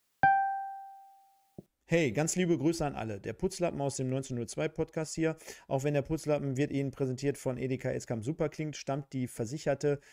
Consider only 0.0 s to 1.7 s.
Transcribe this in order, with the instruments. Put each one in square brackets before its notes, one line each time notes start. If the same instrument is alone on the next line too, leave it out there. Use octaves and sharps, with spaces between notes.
[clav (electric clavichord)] G5